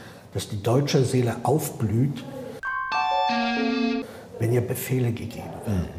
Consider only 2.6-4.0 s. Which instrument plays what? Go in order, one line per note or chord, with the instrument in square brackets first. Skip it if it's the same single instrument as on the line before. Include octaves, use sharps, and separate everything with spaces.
[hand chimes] C6 C#6 G6
[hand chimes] F#5 D6 [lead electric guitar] A5
[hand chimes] C#5 F#5
[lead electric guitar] A#3
[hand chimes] C4 A4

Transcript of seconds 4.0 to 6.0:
wenn ihr Befehle gegeben werden.